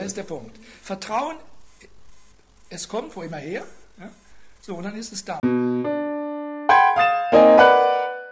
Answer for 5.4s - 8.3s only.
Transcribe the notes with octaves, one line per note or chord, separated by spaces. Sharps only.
B2
D4
F#5 G5 B5 C6 G6 G#6
F5 D#6 A6 E7
A#3 C4 D#4 D#5 G#5
A#4 B4 D5 F#5 B5 F#6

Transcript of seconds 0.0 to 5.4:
Das ist der Punkt. Vertrauen es kommt wo immer her. Ja? So, und dann ist es da.